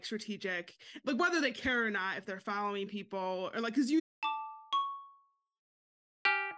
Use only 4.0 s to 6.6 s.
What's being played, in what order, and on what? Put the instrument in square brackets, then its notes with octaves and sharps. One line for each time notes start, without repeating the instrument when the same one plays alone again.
[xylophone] A5 D6
C#6
[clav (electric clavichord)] G4 [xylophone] G#5 D6 F6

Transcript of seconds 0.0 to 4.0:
strategic, like whether they care or not, if they're following people or like, because you